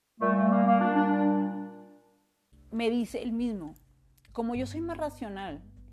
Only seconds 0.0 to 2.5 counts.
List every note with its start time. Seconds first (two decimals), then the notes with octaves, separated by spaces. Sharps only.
0.20 A#2 G3 A3
0.35 A3
0.50 A#3
0.66 A#3
0.80 A#2 G3 D4
0.95 D4
1.11 D4